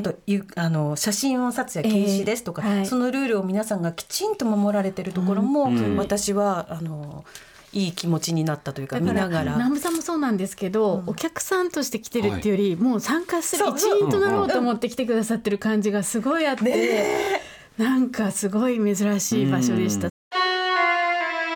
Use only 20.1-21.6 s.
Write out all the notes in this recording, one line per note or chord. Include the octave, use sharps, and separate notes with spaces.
F#4
F4
E4